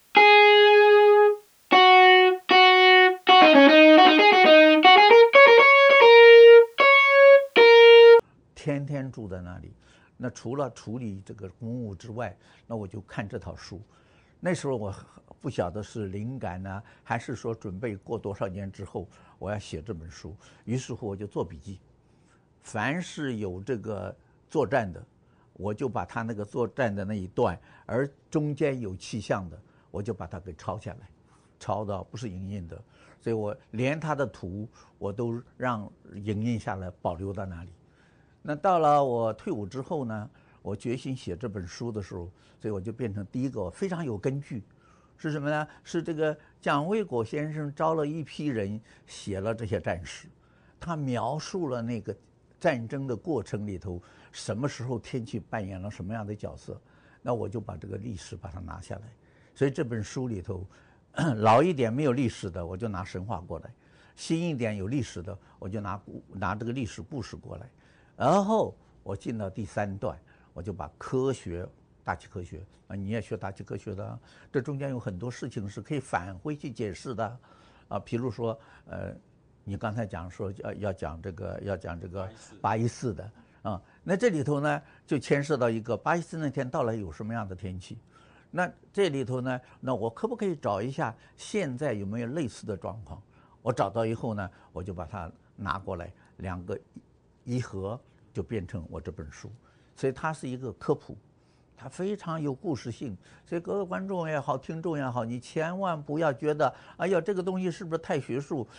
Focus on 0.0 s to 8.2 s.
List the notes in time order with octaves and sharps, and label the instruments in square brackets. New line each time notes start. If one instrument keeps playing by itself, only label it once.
[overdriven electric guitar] G#4
F#4
F#4
F#4
D#4
C#4
D#4
F#4
D#4
G#4
F#4
D#4
F#4
G#4
A#4
C#5
A#4
C#5
C#5
A#4
C#5
A#4